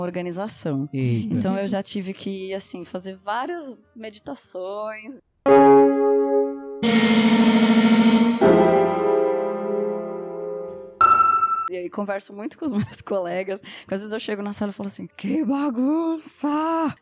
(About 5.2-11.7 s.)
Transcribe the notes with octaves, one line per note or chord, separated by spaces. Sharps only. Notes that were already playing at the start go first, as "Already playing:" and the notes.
C#4 G#4
A3 A#3
F3 G3 G#3 E4 G4
E6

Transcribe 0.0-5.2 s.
organização. Eita. Então eu já tive que assim fazer várias meditações